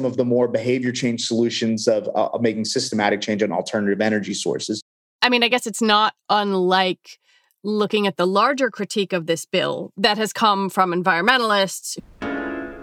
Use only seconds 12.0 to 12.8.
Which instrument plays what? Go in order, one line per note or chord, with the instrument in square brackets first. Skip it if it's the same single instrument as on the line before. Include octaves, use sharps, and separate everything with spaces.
[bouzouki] G#3 [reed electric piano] A3 D4 B4 [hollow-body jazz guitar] C#4 [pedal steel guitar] E4 F4 F5